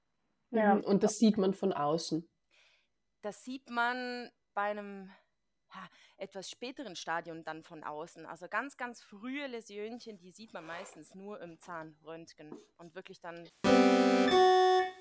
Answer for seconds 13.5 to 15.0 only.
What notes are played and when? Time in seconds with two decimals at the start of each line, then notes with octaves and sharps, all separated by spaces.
13.64 G3 B3 C4
14.28 F#4 A6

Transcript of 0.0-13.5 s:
Ja. Mhm, und das sieht man von außen. Das sieht man bei einem ha, etwas späteren Stadium dann von außen. Also ganz, ganz frühe Läsionchen, die sieht man meistens nur im Zahnröntgen und wirklich dann